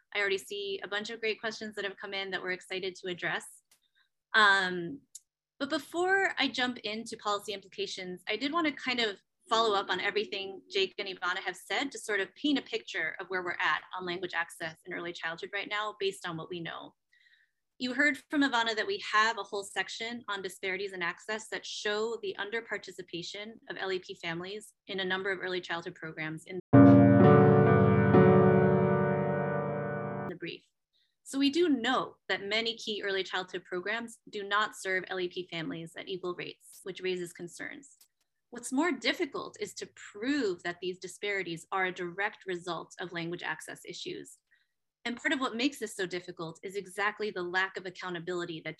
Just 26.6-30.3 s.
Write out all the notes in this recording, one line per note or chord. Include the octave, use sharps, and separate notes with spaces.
G2 A#2 C#3
D3 F#3
G2
D3 F#3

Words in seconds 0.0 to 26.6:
I already see a bunch of great questions that have come in that we're excited to address. Um, but before I jump into policy implications, I did want to kind of follow up on everything Jake and Ivana have said to sort of paint a picture of where we're at on language access in early childhood right now based on what we know. You heard from Ivana that we have a whole section on disparities in access that show the under participation of LEP families in a number of early childhood programs in